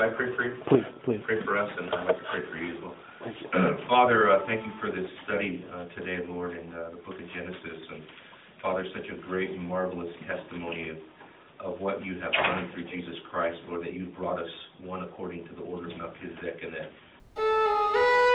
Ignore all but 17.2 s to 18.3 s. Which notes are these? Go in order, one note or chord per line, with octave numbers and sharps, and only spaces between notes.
A4
G#4
B4